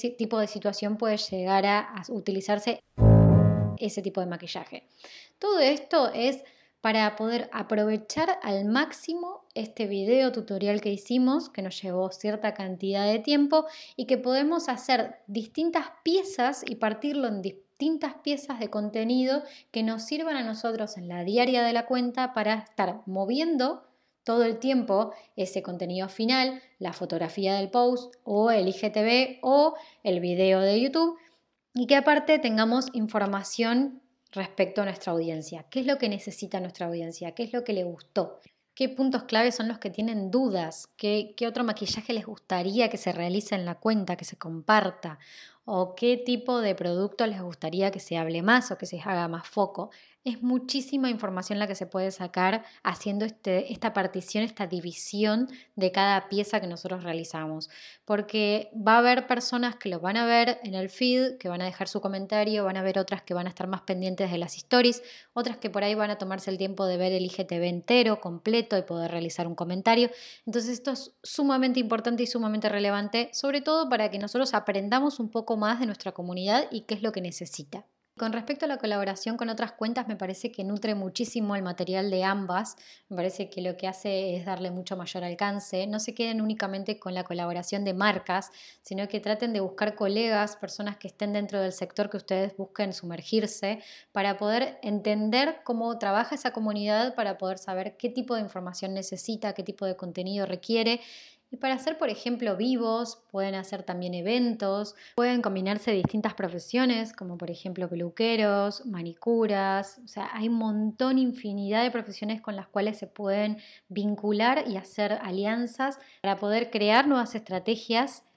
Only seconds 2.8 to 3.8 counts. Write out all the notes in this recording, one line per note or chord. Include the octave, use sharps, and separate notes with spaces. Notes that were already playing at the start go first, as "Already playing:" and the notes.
A1
G#2